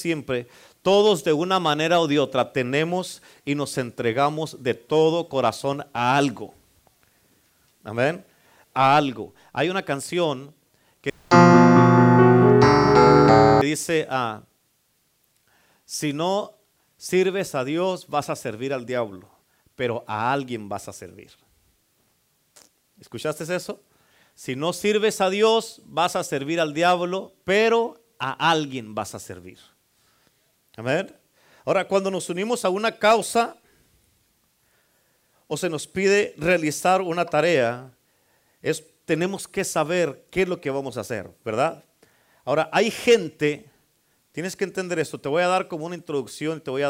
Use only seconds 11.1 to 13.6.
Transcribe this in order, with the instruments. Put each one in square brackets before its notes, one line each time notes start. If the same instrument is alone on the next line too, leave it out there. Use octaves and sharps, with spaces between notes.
[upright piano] B2 [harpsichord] F3
[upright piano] B2
B2
B2
F#4
G#3
[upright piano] D2 [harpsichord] D3
[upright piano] G#3
[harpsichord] B2
[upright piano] D3
[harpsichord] A2 [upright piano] G#3